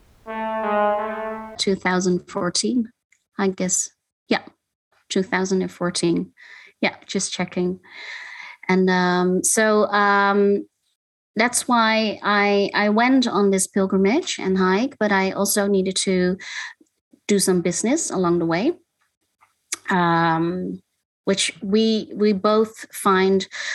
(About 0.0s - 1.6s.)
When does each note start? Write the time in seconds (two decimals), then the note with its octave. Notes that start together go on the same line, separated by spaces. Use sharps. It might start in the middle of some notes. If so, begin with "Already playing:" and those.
0.27 A3
0.63 G#3
0.97 A3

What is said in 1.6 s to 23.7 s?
2014, I guess. Yeah, 2014. Yeah, just checking. And um, so um, that's why I I went on this pilgrimage and hike, but I also needed to do some business along the way. Um, which we we both find